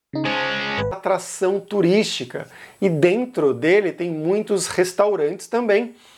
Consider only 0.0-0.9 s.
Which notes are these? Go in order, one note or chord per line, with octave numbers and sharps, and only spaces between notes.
C#3 D#4
G#3 C#4 C5 A5
G#1 B4